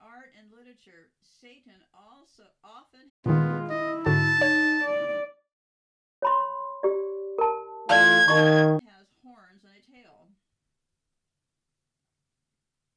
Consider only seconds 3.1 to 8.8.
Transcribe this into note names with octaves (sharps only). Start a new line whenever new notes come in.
A#2 D#3 G#3 B3 F4
E4 D#5
G#2 D3 F#4 A5
D#4 C#5
D5
C#5 B5 C6
G4 D5
A#4 A5
E3 A3 F4 D5 F5 A5 G#6
D#3 D#4 D#5 C#6